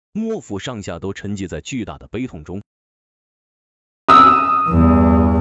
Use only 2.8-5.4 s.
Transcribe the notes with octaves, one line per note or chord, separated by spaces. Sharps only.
D#6 E6
E2 G2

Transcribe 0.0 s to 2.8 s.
莫府上下都沉寂在巨大的悲痛中。